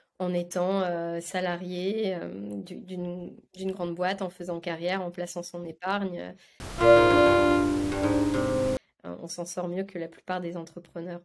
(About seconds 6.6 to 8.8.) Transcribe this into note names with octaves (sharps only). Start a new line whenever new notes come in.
A#2 F4
G#2
G2
G2
G2
G#2
C3